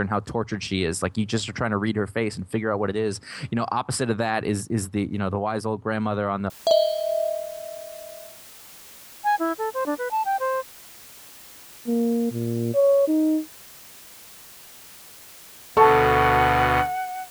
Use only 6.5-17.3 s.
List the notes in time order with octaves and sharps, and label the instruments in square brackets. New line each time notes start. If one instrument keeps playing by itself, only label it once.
[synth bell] D#5 E5
[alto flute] G#5
E4
A4
C5
D4
B4
A5
G5
C5
[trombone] A#3
A#2
C#5
D#4
[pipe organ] D2 B2 [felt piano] A4 A5 C#6 [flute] F#5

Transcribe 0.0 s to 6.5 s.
and how tortured she is. Like you just are trying to read her face and figure out what it is. You know, opposite of that is is the you know the wise old grandmother on the